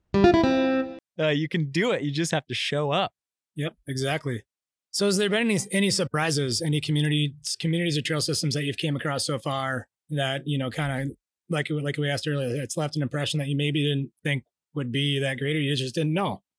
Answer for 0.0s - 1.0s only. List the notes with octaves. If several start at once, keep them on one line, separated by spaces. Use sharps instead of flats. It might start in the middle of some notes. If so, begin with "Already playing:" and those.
G3
F4
E4
C4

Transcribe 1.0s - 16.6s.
Uh, you can do it. You just have to show up. Yep, exactly. So, has there been any any surprises, any community communities or trail systems that you've came across so far that you know, kind of like like we asked earlier, it's left an impression that you maybe didn't think would be that great, or you just didn't know?